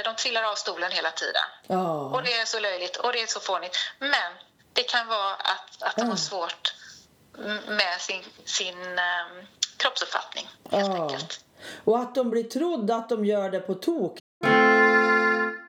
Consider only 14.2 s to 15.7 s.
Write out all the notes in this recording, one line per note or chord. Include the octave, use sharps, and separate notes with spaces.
A3 C4 F4